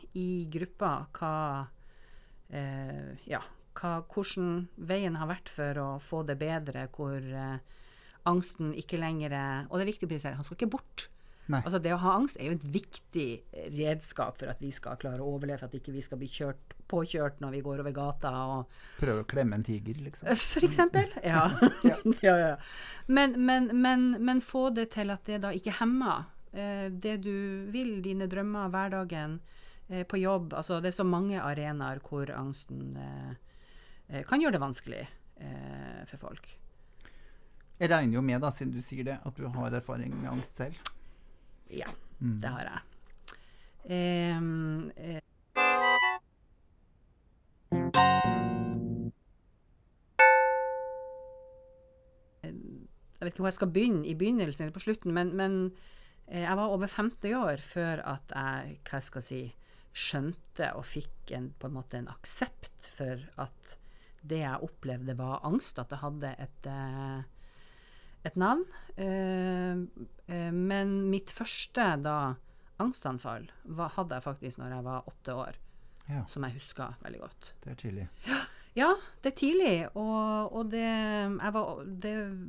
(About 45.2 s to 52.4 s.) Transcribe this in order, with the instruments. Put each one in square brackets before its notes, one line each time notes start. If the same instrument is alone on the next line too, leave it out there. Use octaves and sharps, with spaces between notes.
[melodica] B3 G#4 C5 [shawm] D4
[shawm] B5
[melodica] F#4 A5
[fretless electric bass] E2 C3 F3
[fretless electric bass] F#2 C#3 [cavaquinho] C5 F#5 A#5
[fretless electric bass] A1 A#2 F#3
[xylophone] C5 A5 F#6 A6 C#7 E7